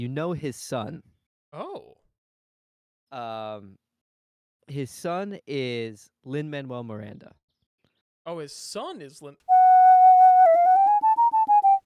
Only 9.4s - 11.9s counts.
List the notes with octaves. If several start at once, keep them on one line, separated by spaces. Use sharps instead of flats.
F#5
E5
F5
F#5
G5
G#5
A5
A#5
A5
G#5
G5